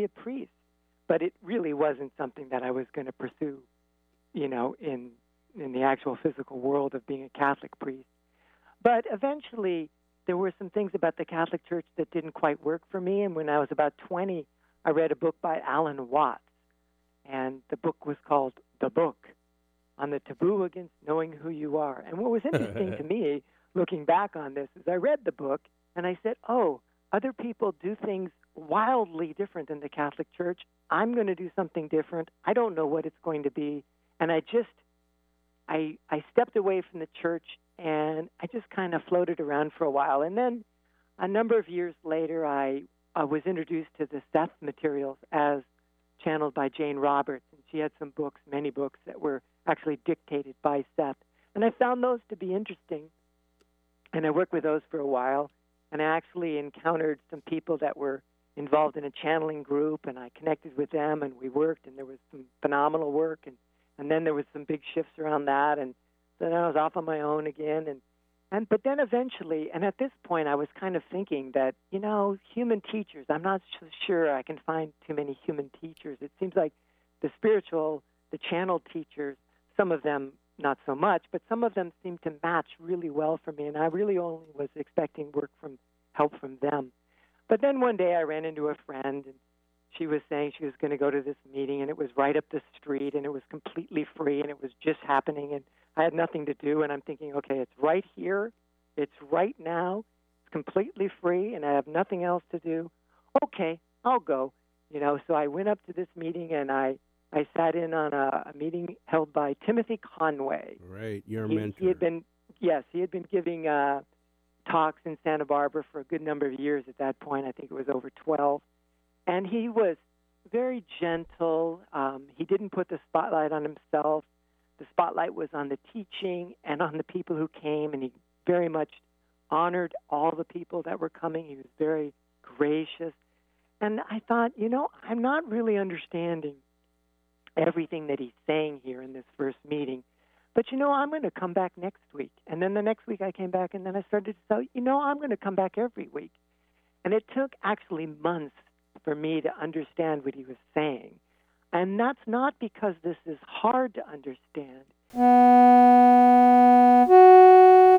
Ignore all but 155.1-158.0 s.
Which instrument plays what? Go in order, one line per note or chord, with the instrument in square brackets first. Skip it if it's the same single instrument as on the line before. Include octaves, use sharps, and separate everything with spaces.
[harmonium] B3
F#4